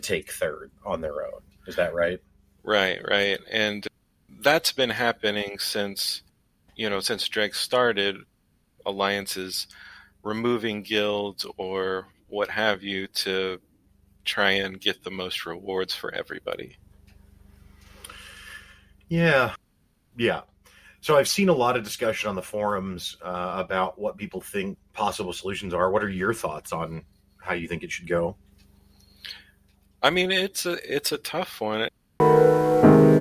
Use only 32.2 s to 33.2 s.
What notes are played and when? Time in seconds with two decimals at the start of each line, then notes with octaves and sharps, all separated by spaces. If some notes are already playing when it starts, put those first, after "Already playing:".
Already playing: D#3 A3 F#4 A#4 B4
32.83 C3 D#3 G#3